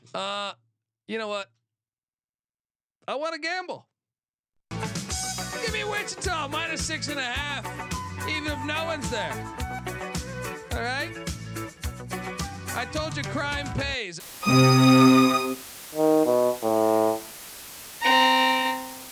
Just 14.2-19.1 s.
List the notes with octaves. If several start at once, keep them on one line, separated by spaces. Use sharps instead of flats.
C3 D#6
D#3
B2
A2
C4 A#5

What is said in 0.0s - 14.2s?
Uh, you know what? I want to gamble. Give me Wichita minus six and a half, even if no one's there. All right. I told you crime pays.